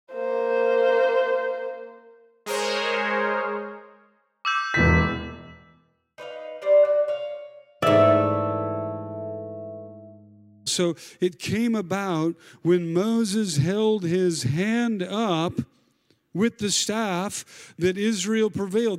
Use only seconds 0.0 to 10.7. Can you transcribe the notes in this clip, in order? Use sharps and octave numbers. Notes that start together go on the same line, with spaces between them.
A#3 C5
G#3 G#4 A#4 C5 C#5
D6 E6 G6
E1 E3 G6 B6
D#4 B4 D5 F5
G3 C5 D5 F5
F#4
C#5 F5
G#2 E3 A3 D5 E5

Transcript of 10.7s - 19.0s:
So it came about when Moses held his hand up with the staff that Israel prevailed.